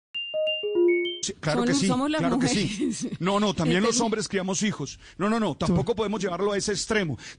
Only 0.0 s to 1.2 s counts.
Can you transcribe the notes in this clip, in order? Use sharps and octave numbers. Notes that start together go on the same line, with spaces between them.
F7
D#5
F7
G#4
F4
C#7
G7